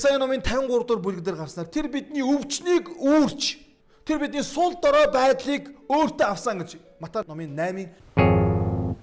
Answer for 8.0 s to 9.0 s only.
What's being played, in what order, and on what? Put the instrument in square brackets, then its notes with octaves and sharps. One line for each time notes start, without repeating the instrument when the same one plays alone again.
[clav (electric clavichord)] G#1 F2 G#4 C#5